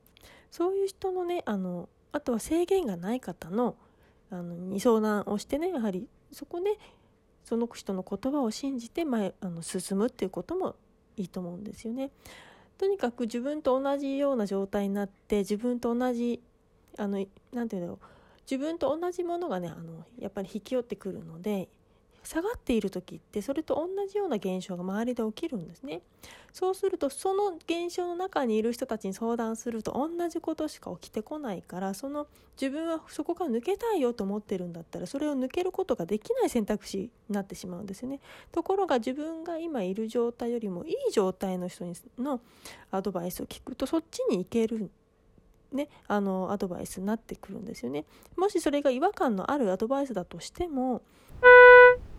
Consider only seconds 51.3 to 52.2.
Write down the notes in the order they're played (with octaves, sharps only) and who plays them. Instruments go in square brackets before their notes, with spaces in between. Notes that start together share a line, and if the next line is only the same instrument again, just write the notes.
[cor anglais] B4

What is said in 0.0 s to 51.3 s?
そういう人のねあのあとは制限がない方のあのに相談をしてねやはりそこでその人の言葉を信じて前あの進むっていうこともいいと思うんですよね。とにかく自分と同じような状態になって自分と同じあの何て言うんだろう自分と同じものがねあのやっぱり引き寄ってくるので下がっている時ってそれと同じような現象が周りで起きるんですね。そうするとその現象の中にいる人たちに相談すると同じことしか起きてこないからその自分はそこから抜けたいよと思ってるんだったらそれを抜けることができない選択肢になってしまうんですよね。ところが自分が今いる状態よりもいい状態の人にのアドバイスを聞くとそっちに行けるね、あの、アドバイスになってくるんですよね。もしそれが違和感のあるアドバイスだとしても、